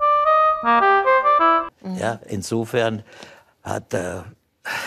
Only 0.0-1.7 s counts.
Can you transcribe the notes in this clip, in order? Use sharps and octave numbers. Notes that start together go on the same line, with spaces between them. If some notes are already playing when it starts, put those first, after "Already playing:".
D5
D#5
A#3
G4
C5
D5
E4